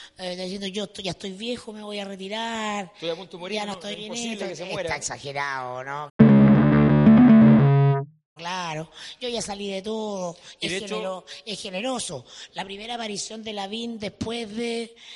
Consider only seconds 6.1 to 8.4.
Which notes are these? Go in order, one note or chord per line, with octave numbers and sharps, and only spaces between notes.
C#3 A3
G#3
D2
D2
D2
D2
D2 A3
B3
D2 A3
C#3
C#3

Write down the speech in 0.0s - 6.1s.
eh, diciendo yo estoy, ya estoy viejo, me voy a retirar. Estoy a punto de morir, ya no no- estoy es bien imposible esto. que se Está exagerado, ¿no?